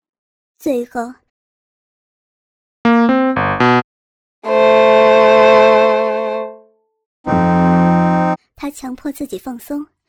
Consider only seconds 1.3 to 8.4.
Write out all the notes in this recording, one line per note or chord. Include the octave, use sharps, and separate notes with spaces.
A#3
C4
G1
B2
A3 C5
F2 C4 D#4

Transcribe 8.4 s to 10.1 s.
他强迫自己放松，